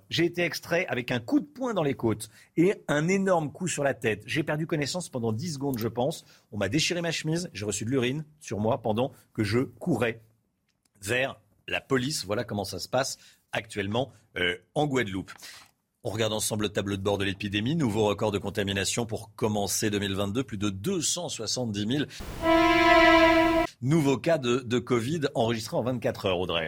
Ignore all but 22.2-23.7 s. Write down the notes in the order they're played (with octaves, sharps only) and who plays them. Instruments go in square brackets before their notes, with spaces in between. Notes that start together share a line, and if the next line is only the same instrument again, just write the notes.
[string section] E4 F4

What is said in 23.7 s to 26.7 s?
nouveaux cas de, Covid enregistrés en 24 heures, Audrey.